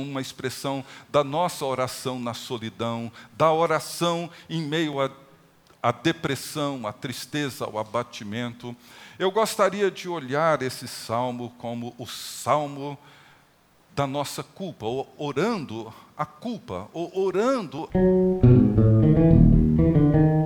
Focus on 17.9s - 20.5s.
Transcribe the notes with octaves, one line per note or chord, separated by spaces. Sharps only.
F#3
B2
G#2
A2
D#3
E3
D#1
D#2
E3
D3
D#3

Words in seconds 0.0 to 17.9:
uma expressão da nossa oração na solidão, da oração em meio à, à depressão, à tristeza, ao abatimento. Eu gostaria de olhar esse salmo como o salmo da nossa culpa, ou orando a culpa, ou orando